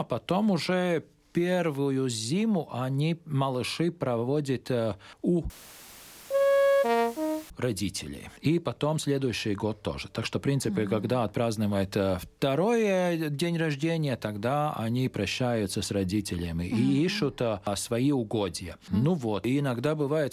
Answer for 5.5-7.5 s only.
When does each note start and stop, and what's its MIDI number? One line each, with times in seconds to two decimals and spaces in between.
6.31 6.81 73
6.84 7.07 58
7.17 7.36 63